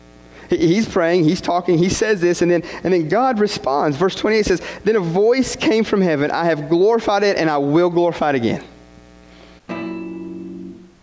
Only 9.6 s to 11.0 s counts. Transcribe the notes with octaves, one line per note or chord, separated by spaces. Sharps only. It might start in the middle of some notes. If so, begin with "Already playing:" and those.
F#2 A#2 E4